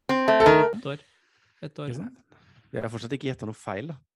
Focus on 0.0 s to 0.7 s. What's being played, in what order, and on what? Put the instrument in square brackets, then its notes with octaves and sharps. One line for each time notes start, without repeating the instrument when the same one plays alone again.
[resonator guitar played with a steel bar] C4
A3
[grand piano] A4
[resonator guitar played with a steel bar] D#3 [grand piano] A#4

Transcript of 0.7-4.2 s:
Ett år. Et år. Vi har fortsatt ikke gjetta noe feil, da.